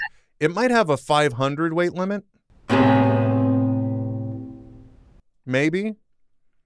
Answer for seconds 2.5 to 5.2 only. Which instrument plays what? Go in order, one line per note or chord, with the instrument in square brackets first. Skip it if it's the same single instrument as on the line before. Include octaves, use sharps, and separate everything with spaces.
[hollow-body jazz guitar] A2 C3 B3 G#4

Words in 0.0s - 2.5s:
it might have a 500 weight limit,